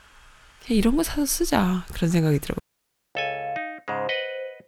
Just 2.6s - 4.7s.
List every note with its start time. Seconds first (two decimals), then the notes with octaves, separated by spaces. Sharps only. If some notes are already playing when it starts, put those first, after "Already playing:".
3.15 C#2 A4 F5 G#5
3.56 D#4
3.88 G#2 C#3 G#3 C5
4.09 B4 D#5 F#5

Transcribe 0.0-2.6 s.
이런 거 사서 쓰자. 그런 생각이 들어요.